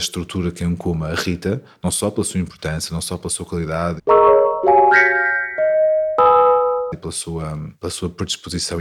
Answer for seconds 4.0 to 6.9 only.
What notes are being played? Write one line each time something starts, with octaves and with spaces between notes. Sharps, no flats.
G#4 A#4 D#5 A#5 C#6 E6
C#5
F#4 G4 C#5 F5 G#5
F6 G6 G#6 A#6 B6 C#7
D#5
B4 G#5 B5 D#6 E6